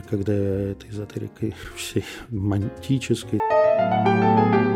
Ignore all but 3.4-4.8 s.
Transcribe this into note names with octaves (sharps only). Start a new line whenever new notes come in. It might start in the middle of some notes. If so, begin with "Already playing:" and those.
Already playing: A4 A5
D#5
E5
A2 F#3 B3 F5
F#5
G4 G5
A4 A5
G#4 G#5
G4 G5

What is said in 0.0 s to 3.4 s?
когда я этой эзотерикой всей мантической